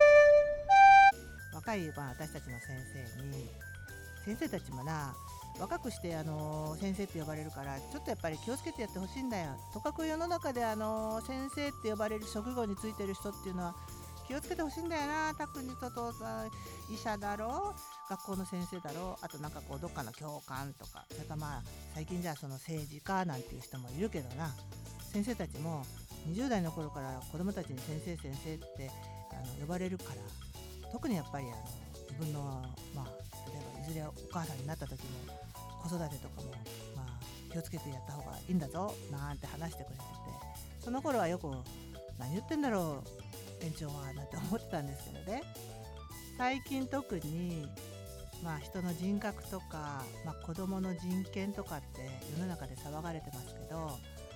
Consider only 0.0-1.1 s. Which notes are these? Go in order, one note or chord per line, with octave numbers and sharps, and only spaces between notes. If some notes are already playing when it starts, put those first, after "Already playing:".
Already playing: D5
G5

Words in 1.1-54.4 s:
若い、まあ、私たちの先生に先生たちもな若くしてあの先生って呼ばれるからちょっとやっぱり気をつけてやってほしいんだよ。とかく世の中であの先生って呼ばれる職業についてる人っていうのは気をつけてほしいんだよな。拓にととさ医者だろう学校の先生だろうあとなんかこうどっかの教官とかそれからまあ最近じゃあその政治家なんていう人もいるけどな。先生たちも 20代の頃から子どもたちに先生先生って あの呼ばれるから特にやっぱりあの自分の、まあ、例えばいずれお母さんになった時も子育てとかも、まあ、気をつけてやった方がいいんだぞなんて話してくれててその頃はよく何言ってんだろう園長はなんて思ってたんですけどね。最近特にまあ、人の人格とか、まあ、子どもの人権とかって世の中で騒がれてますけど